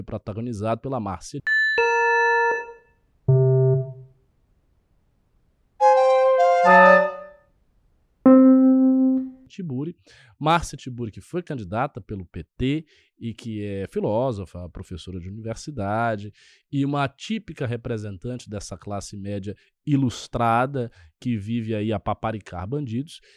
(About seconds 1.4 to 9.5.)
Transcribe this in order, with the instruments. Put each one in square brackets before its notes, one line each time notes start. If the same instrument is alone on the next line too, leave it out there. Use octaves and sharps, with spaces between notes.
[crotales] A6
[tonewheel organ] A#4 [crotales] E7
[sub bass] C3
[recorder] C5 [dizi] G#5
[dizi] G5
F5
[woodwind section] F#3 A5 D#6
[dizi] D5
[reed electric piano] C4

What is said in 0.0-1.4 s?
protagonizado pela Márcia